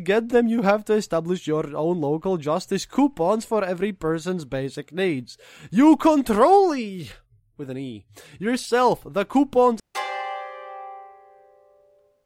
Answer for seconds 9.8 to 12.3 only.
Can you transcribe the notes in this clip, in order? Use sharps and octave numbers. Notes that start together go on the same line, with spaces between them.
G4 G#4 C5 D5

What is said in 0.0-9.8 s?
get them, you have to establish your own local justice coupons for every person's basic needs. You control e with an E yourself the coupons